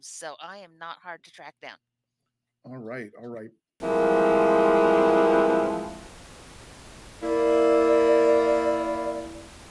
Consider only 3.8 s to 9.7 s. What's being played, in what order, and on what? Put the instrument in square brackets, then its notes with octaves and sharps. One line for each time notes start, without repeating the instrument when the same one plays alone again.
[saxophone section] E3 F3 G3 G#3 A#3 C4
[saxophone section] A#3 E4 [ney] D5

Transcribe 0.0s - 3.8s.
So I am not hard to track down. All right. All right.